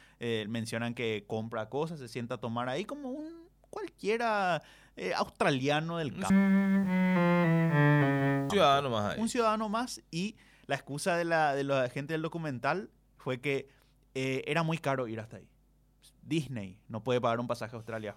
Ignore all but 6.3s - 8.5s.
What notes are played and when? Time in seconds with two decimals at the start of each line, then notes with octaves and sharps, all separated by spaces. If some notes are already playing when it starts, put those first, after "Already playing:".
Already playing: G3
6.87 F#3
7.16 F3
7.44 E3
7.72 D3
8.01 C#3